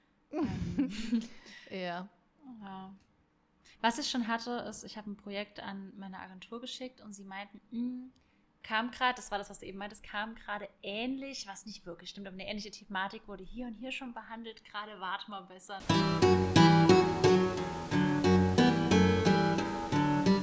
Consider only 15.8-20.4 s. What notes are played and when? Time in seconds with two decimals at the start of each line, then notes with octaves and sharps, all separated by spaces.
15.89 E3 G3 E4
16.22 F#2 F#4
16.56 E3 G3 E4
16.89 E2 F#4
17.24 D3 F#3 F#4
17.57 E2
17.91 D3 F#3
18.24 F#2 F#4
18.58 E3 G3 B3
18.91 F#2 A3
19.25 E3 G3
19.58 E2
19.92 D3 F#3
20.26 G3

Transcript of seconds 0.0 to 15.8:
ähm, ja. ja. Was ich schon hatte, ist, ich habe ein Projekt an meine Agentur geschickt und sie meinten, mm, kam gerade, das war das, was du eben meintest, kam gerade ähnlich, was nicht wirklich stimmt, aber eine ähnliche Thematik wurde hier und hier schon behandelt, gerade warte mal besser